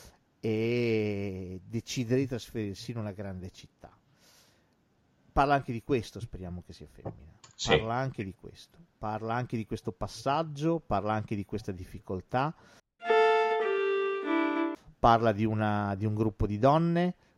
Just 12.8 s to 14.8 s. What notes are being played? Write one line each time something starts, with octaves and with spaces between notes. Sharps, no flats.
A4 F5
G4
D4 E4